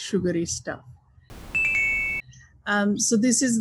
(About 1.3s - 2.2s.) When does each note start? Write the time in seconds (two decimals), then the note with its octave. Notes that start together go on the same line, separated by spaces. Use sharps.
1.55 E7
1.65 D7
1.75 C#7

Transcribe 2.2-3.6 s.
um, so this is